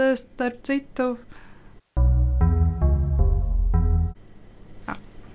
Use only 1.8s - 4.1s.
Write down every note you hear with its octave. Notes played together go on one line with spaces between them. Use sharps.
B1
E2
C#2
F1
E2